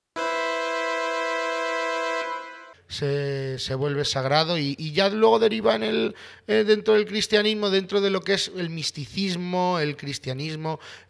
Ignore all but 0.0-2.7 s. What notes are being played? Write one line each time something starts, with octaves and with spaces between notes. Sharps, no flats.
E4 B4 C5